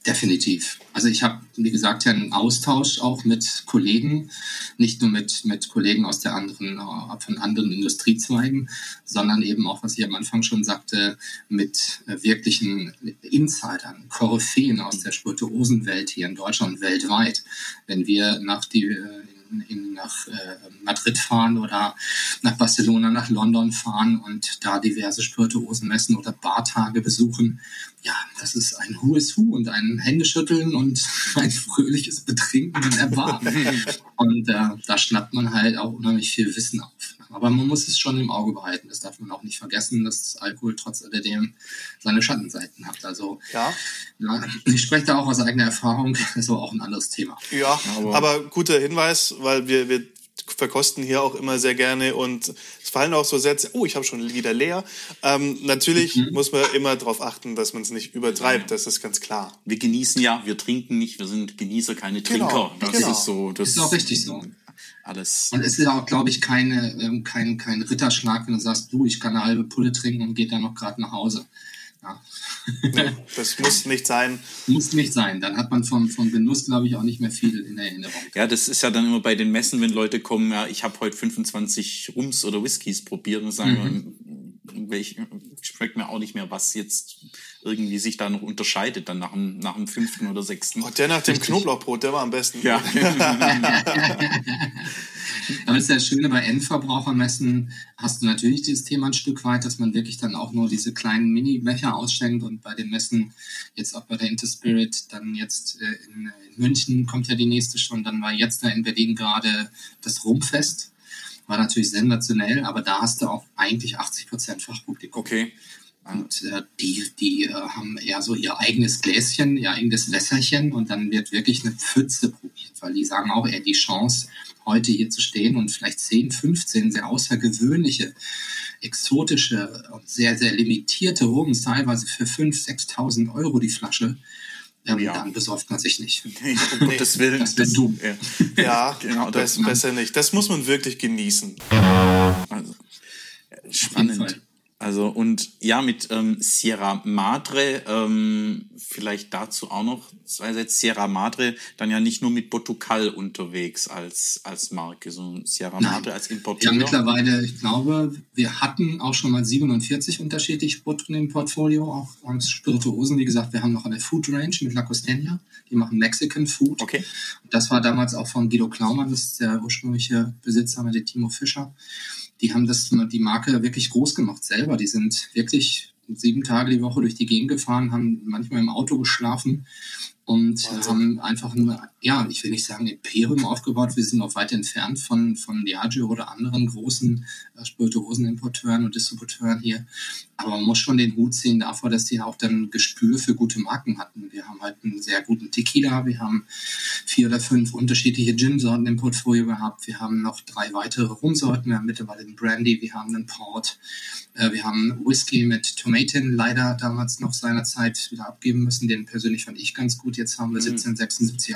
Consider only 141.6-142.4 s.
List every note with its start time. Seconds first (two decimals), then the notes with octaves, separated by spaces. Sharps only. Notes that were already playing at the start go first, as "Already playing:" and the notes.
141.72 A2
141.77 G2
141.82 F#2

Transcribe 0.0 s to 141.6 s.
Definitiv. Also ich habe, wie gesagt, ja einen Austausch auch mit Kollegen, nicht nur mit, mit Kollegen aus der anderen, äh, von anderen Industriezweigen, sondern eben auch, was ich am Anfang schon sagte, mit äh, wirklichen Insidern, Koryphäen aus der Spirituosenwelt hier in Deutschland weltweit. Wenn wir nach die in, nach äh, Madrid fahren oder nach Barcelona, nach London fahren und da diverse Spirituosen messen oder Bartage besuchen. Ja, das ist ein Who is Who und ein Händeschütteln und ein fröhliches Betrinken in der Bar. und äh, da schnappt man halt auch unheimlich viel Wissen auf. Aber man muss es schon im Auge behalten. Das darf man auch nicht vergessen, dass Alkohol trotz alledem seine Schattenseiten hat. Also ja. ja ich spreche da auch aus eigener Erfahrung. Das ist aber auch ein anderes Thema. Ja, aber, aber guter Hinweis, weil wir, wir verkosten hier auch immer sehr gerne und es fallen auch so Sätze, oh, ich habe schon wieder leer. Ähm, natürlich mhm. muss man immer darauf achten, dass man es nicht übertreibt, das ist ganz klar. Wir genießen ja, wir trinken nicht, wir sind Genießer, keine genau, Trinker. Das genau. ist so. Das ist auch richtig so. Alles. Und es ist auch, glaube ich, keine, ähm, kein, kein Ritterschlag, wenn du sagst, du, ich kann eine halbe Pulle trinken und geht dann noch gerade nach Hause. Ja. Nee, das muss nicht sein. Muss nicht sein. Dann hat man vom, vom Genuss, glaube ich, auch nicht mehr viel in Erinnerung. Ja, das ist ja dann immer bei den Messen, wenn Leute kommen, ja, ich habe heute 25 Rums oder Whiskys probiert und sagen, mhm. Welch, schmeckt mir auch nicht mehr, was jetzt irgendwie sich da noch unterscheidet, dann nach dem, nach dem fünften oder sechsten. Oh, der nach dem Knoblauchbrot, der war am besten. Ja. Aber das ist ja Schöne bei Endverbrauchermessen, hast du natürlich dieses Thema ein Stück weit, dass man wirklich dann auch nur diese kleinen Mini-Becher ausschenkt und bei den Messen, jetzt auch bei der Interspirit, dann jetzt äh, in, in München kommt ja die nächste schon, dann war jetzt da in Berlin gerade das Rumfest war natürlich sensationell, aber da hast du auch eigentlich 80 Prozent Fachpublikum. Okay. Und äh, die, die äh, haben eher so ihr eigenes Gläschen, ihr eigenes Wässerchen und dann wird wirklich eine Pfütze probiert, weil die sagen auch eher die Chance, heute hier zu stehen und vielleicht 10, 15 sehr außergewöhnliche, exotische und sehr, sehr limitierte Rums, teilweise für 5.000, 6.000 Euro die Flasche, ähm, ja. dann besäuft man sich nicht. Nee, um Gottes Willen. Das wird dumm. Ja, ja genau, das besser nicht. Das muss man wirklich genießen.